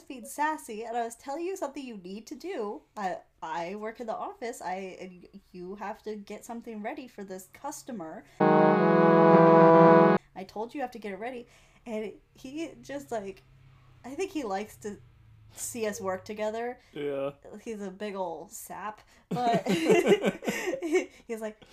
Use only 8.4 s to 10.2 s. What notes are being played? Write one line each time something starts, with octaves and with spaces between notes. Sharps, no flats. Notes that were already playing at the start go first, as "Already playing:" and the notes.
Already playing: D#3 F#3 G#3
E3
F3 G3
F#3 G#3
F3 G3
F3 G3
F#3 G#3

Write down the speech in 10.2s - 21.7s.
I told you you have to get it ready, and he just like, I think he likes to see us work together. Yeah. He's a big old sap, but he's like,